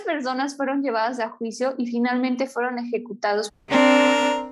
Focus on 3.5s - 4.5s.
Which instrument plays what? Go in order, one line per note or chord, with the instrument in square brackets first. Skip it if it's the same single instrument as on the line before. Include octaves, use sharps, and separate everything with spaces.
[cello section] C4 [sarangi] D4 [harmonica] A#4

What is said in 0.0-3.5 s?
personas fueron llevadas a juicio y finalmente fueron ejecutados